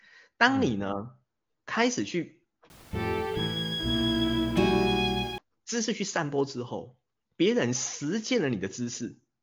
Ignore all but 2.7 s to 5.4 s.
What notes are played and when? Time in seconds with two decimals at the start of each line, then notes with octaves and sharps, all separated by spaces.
2.93 F2 A2 F3 G4 A4
3.36 A2 E3 G#6
3.83 B1 A#2 A#3 E4
4.57 G3 F#4 G#5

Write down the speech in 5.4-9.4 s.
知识去散播之后，别人实践了你的知识，